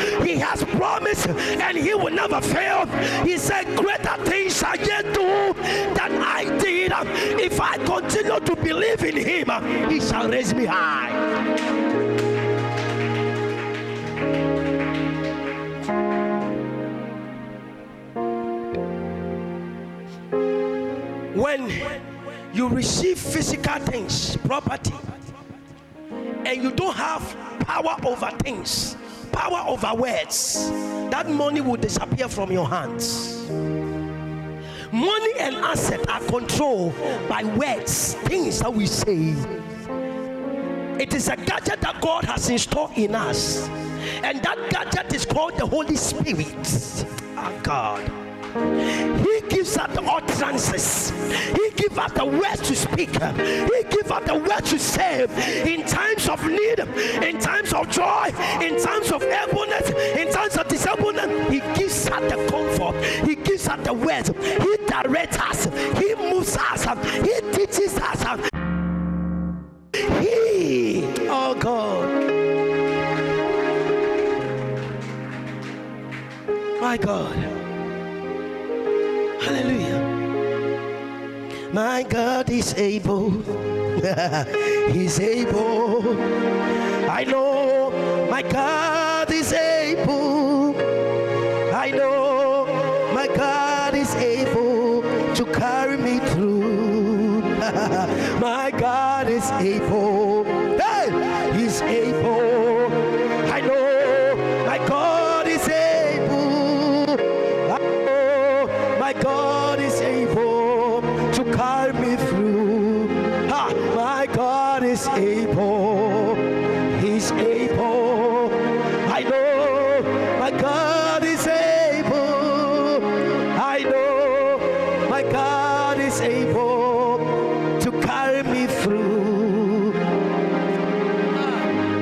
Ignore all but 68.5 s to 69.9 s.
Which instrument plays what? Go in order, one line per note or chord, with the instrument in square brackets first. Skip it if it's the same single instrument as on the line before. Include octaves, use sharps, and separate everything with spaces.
[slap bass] D2 F3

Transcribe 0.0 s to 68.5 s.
He has promised and he will never fail. He said, Greater things shall yet do than I did. If I continue to believe in him, he shall raise me high. When you receive physical things, property, and you don't have power over things, power over words, that money will disappear from your hands. Money and asset are controlled by words, things that we say. It is a gadget that God has installed in us, and that gadget is called the Holy Spirit. Oh God. He gives us the utterances. He gives us the words to speak. He gives us the words to say in times of need, in times of joy, in times of abundance, in times of disablement. He gives us the comfort. He gives us the words. He directs us. He moves us. He teaches us.